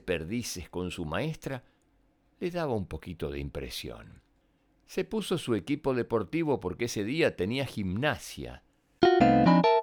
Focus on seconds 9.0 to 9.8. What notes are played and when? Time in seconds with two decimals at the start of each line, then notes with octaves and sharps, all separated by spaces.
9.03 F4 F#4
9.20 C2 A3 B3 C4 D#4 F5
9.46 F3 C4 D4 D#4 G#5 B5
9.64 A#4 E5 A5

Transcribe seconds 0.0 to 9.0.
perdices con su maestra le daba un poquito de impresión. Se puso su equipo deportivo porque ese día tenía gimnasia.